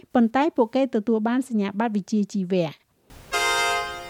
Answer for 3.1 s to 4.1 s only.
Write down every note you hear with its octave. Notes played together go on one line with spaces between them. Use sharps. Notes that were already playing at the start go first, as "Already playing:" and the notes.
F4 G#4 A#4 C5